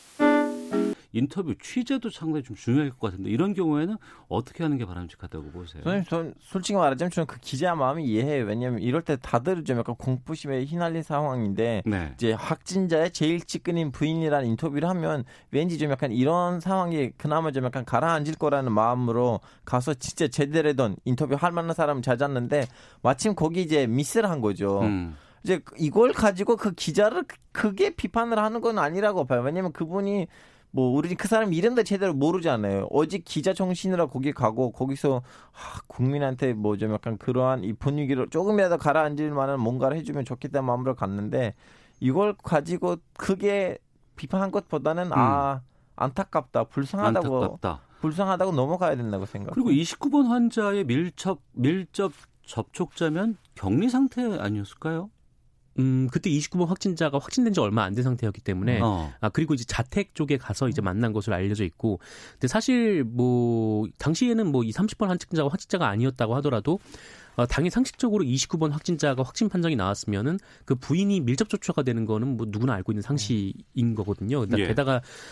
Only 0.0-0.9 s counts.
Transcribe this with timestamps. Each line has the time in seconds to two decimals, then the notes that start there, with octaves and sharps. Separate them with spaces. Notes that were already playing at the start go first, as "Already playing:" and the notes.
0.20 B3 D4 E4 G#4 C#5
0.71 G3 A#3 C#4 E4 G#4